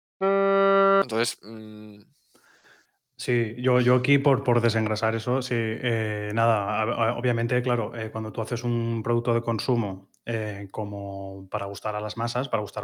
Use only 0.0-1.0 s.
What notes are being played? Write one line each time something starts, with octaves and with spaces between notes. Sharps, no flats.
G3